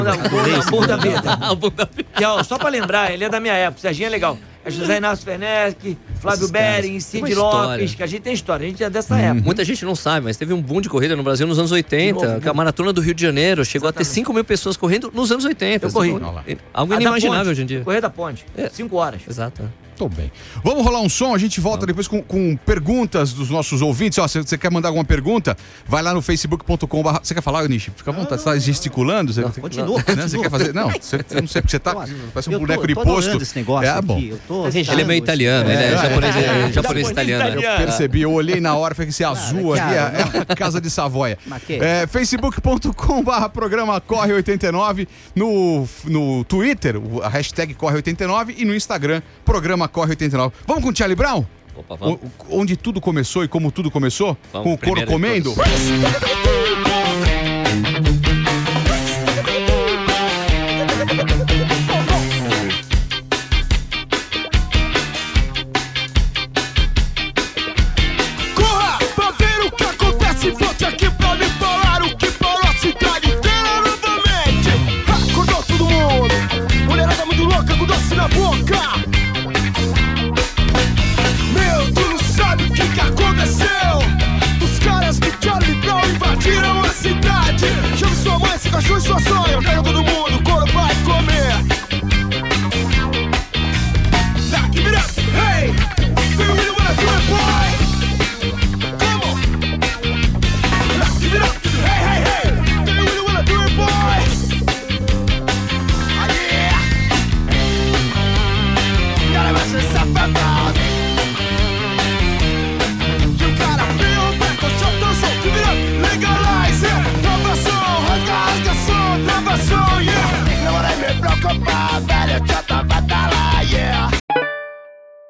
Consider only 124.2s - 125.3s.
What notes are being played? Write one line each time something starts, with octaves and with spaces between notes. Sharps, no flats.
G#5
B4
D5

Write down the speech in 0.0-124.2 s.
da- o boom da- o boom da vida. Ah, o boom da vida. Que, ó, só pra lembrar, ele é da minha época. Serginho é legal. É José Inácio Fernesc, Flávio. Bering, Cid. Lopes, que a gente tem história, a gente é dessa época. Muita gente não sabe, mas teve um boom de corrida no Brasil nos anos 80. De novo, que a maratona do Rio de Janeiro chegou a ter Exatamente. 5 mil pessoas correndo nos anos 80. Eu corri. Algo inimaginável ponte, hoje em dia. Correr da ponte. É. Cinco horas. Exato. Tô bem. Vamos rolar um som, a gente volta depois com, com perguntas dos nossos ouvintes. Ó, se você quer mandar alguma pergunta, vai lá no facebook.com. Você quer falar, Nishi? Fica à vontade, você tá gesticulando? Você, Continua, Né? Você continua. quer fazer? Não, você, eu não sei porque você tá. Parece um Eu tô- boneco de tô posto. adorando esse negócio é, bom. aqui. Eu tô Ele é meio italiano, É, ele é, é, japonês, é. é, japonês italiano. né? italiano. Percebi, eu olhei na hora, falei que esse azul que ali é, cara, é a casa de Savoia. É, facebook.com barra programa Corre89, no, no Twitter, a hashtag Corre89 e no Instagram, programa Corre89. Vamos com o Charlie Brown? Opa, vamos. O- onde tudo começou e como tudo começou? Vamos, com o couro comendo?